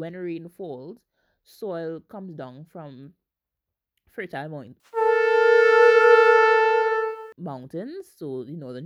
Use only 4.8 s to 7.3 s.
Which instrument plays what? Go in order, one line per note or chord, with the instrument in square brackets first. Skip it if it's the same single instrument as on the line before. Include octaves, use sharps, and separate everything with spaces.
[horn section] A4 [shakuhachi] A#4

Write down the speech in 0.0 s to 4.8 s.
when rain falls, soil comes down from fertile